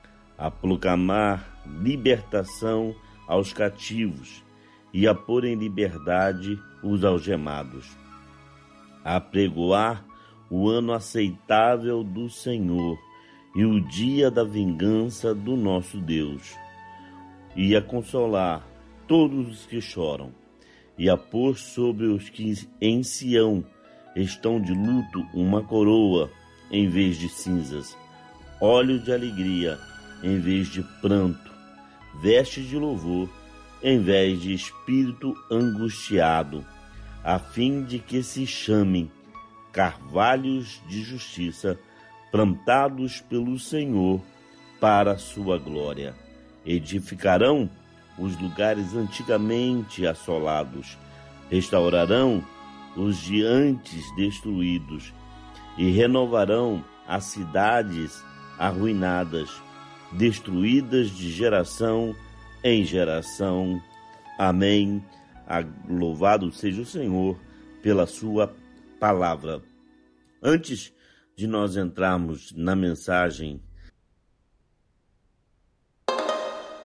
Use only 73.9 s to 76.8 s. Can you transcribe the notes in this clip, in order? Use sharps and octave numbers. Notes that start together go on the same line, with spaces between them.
C5
D#4
D#5